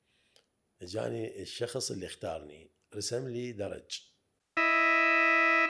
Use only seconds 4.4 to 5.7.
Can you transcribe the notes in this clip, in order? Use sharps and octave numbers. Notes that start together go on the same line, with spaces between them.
E4 D#5 E5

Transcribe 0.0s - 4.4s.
إجاني الشخص اللي اختارني رسم لي درج.